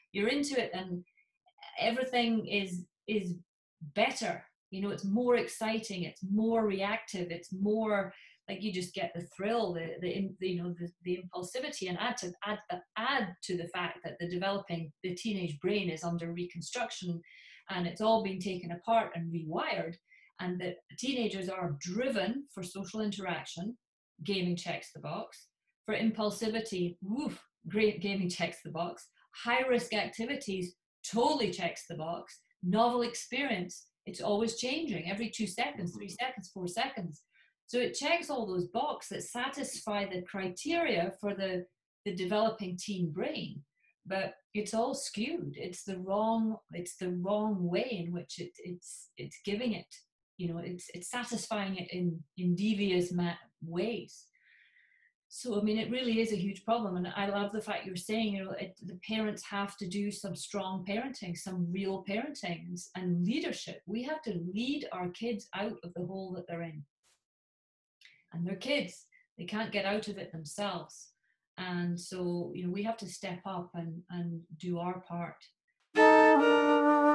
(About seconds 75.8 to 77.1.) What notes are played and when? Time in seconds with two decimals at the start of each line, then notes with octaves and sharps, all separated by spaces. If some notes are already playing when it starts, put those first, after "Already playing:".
75.96 D#4 A4
76.36 C#4
76.40 D4 A#4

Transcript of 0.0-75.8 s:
you're into it and everything is is better. You know it's more exciting it's more reactive it's more like you just get the thrill the, the, the you know the, the impulsivity and add to add add to the fact that the developing the teenage brain is under reconstruction and it's all being taken apart and rewired and that teenagers are driven for social interaction gaming checks the box for impulsivity woof great gaming checks the box high risk activities totally checks the box. Novel experience, it's always changing every two seconds, three mm-hmm. seconds, four seconds. So it checks all those boxes that satisfy the criteria for the, the developing teen brain. But it's all skewed. It's the wrong, it's the wrong way in which it, it's it's giving it. You know, it's it's satisfying it in, in devious ma- ways so i mean it really is a huge problem and i love the fact you're saying you know it, the parents have to do some strong parenting some real parenting and, and leadership we have to lead our kids out of the hole that they're in and they're kids they can't get out of it themselves and so you know we have to step up and and do our part